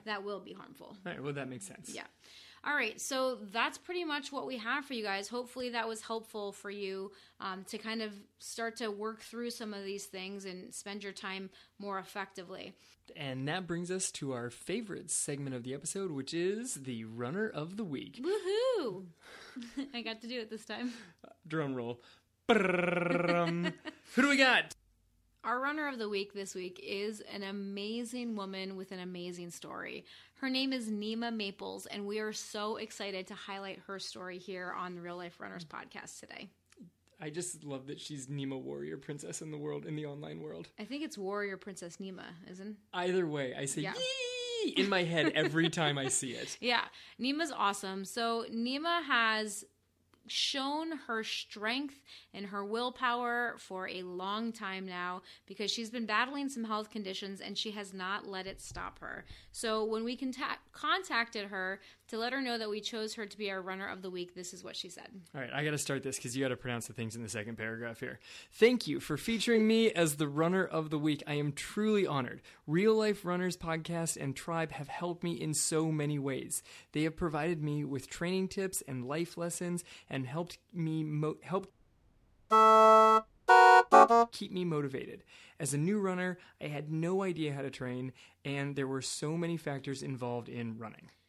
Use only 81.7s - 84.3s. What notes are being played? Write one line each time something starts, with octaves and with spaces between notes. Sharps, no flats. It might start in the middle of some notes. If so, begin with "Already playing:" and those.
A3 E5
F#4 A#4 B4
A3 C#4 F#4 G4
A#3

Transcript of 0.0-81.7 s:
That will be harmful. All right. Well, that makes sense. Yeah. All right. So that's pretty much what we have for you guys. Hopefully that was helpful for you um, to kind of start to work through some of these things and spend your time more effectively. And that brings us to our favorite segment of the episode, which is the runner of the week. Woohoo! I got to do it this time. Drum roll. Who do we got? Our runner of the week this week is an amazing woman with an amazing story. Her name is Nima Maples, and we are so excited to highlight her story here on the Real Life Runners podcast today. I just love that she's Nemo warrior princess in the world, in the online world. I think it's Warrior Princess Nima, isn't? Either way, I say Yeah. yee in my head every time I see it. Yeah, Nima's awesome. So Nima has shown her strength and her willpower for a long time now because she's been battling some health conditions and she has not let it stop her. So when we contact- contacted her to let her know that we chose her to be our runner of the week, this is what she said. All right, I got to start this because you got to pronounce the things in the second paragraph here. Thank you for featuring me as the runner of the week. I am truly honored. Real Life Runners podcast and tribe have helped me in so many ways. They have provided me with training tips and life lessons and helped me mo- help